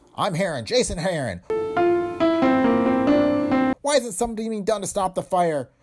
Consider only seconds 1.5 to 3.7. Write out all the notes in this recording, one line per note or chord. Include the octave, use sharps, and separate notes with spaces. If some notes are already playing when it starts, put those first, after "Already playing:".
Already playing: A4
F4
E4
C4
A#3
C4
D4
C4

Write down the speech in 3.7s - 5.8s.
Why isn't something being done to stop the fire?